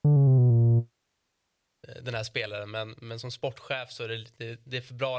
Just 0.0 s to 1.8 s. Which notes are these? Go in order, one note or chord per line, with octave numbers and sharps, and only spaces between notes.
D3
C#3
C3
B2
A#2